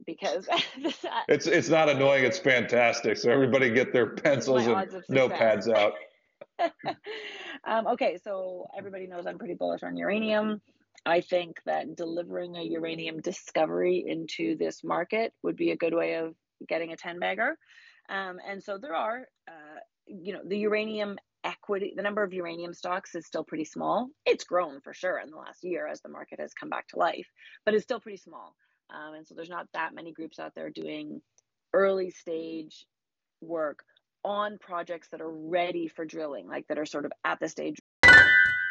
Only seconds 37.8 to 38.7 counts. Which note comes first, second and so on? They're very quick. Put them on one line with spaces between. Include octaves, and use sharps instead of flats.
B6 F#6 A6 G6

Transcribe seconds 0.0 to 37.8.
Because uh, it's it's not annoying, it's fantastic. So everybody get their pencils and notepads out. um, okay, so everybody knows I'm pretty bullish on uranium. I think that delivering a uranium discovery into this market would be a good way of getting a 10 bagger. Um, and so there are, uh, you know, the uranium equity, the number of uranium stocks is still pretty small. It's grown for sure in the last year as the market has come back to life, but it's still pretty small. Um, and so there's not that many groups out there doing early stage work on projects that are ready for drilling, like that are sort of at the stage